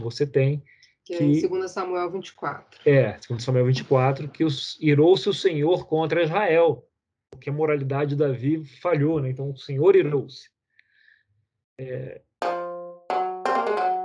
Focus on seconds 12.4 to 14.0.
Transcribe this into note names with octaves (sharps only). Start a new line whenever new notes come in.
F3
F#3
C4
A#3
G#3
F#3